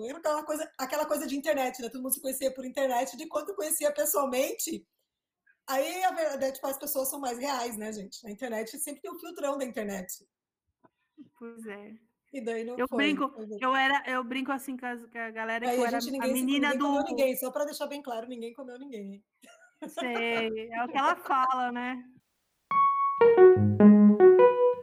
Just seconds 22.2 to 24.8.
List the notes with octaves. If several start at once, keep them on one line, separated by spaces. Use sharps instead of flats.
C#6
A#4
F#4
G#2
G#3
F#4
B4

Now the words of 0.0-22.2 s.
Era aquela coisa, aquela coisa de internet, né? Todo mundo se conhecia por internet, de quando conhecia pessoalmente. Aí a verdade, tipo, as pessoas são mais reais, né, gente? Na internet sempre tem o um filtrão da internet. Pois é. E daí não eu foi, brinco, eu era, eu brinco assim com, as, com a galera Aí que eu era a, menina do. Ninguém, só para deixar bem claro, ninguém comeu ninguém. Sei, é o que ela fala, né?